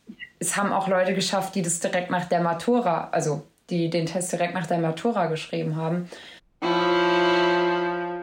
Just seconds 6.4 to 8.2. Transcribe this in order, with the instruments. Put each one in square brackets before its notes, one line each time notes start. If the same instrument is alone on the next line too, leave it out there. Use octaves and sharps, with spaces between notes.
[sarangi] F3 [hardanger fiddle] E4 C#5